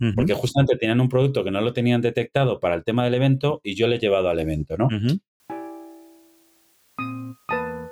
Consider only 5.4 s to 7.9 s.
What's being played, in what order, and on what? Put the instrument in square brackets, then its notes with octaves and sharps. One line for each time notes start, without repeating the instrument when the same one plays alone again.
[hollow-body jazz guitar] E4 G4 D5 [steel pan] G#5
[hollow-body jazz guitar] A#2 C4 [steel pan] D#6
[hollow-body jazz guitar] E2 A#3 [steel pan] B4 A5 D#6